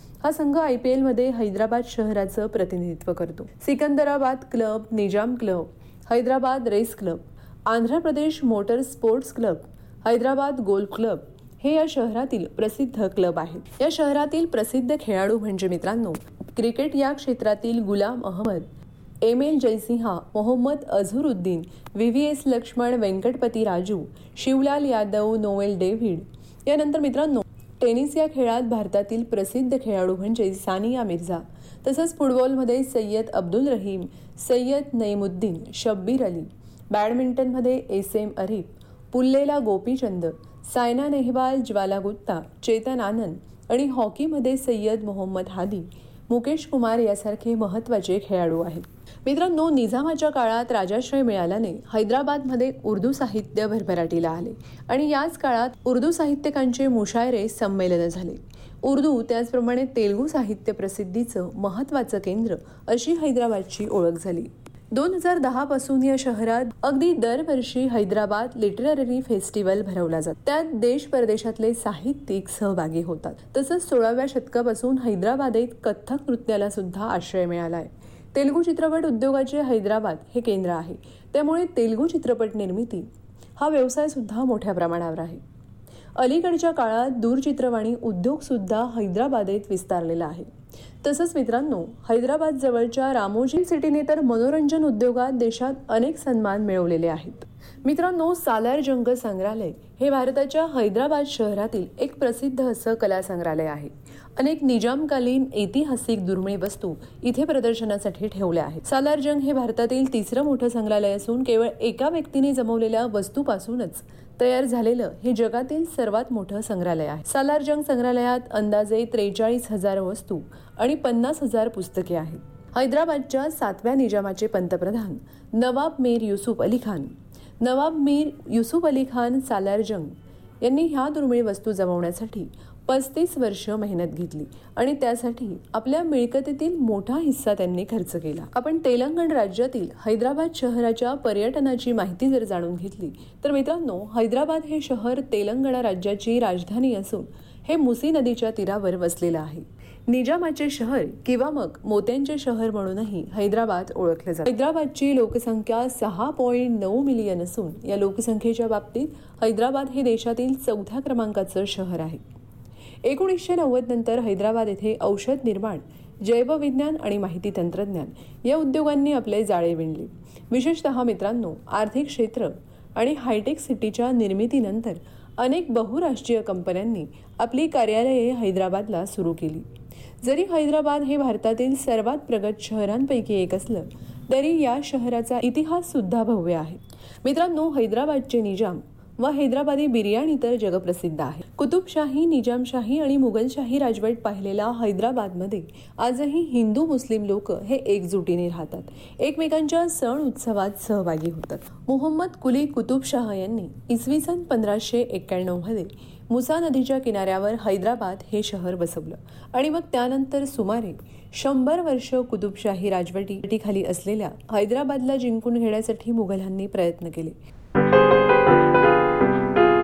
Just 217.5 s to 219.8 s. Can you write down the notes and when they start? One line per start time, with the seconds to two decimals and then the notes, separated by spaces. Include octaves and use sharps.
217.75 D3 G3 B3
217.93 G#4 C5
218.11 G#4 C5
218.29 G4 B4
218.46 D3 F3 B3 G4 B4
218.74 B4
218.83 F4 G#4
219.19 C3 G3 B3
219.56 F4 G#4